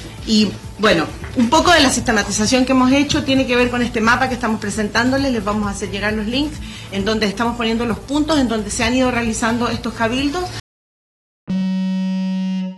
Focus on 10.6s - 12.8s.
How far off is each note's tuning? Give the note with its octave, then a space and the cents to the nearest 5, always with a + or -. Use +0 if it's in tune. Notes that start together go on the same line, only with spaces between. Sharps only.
F#3 +30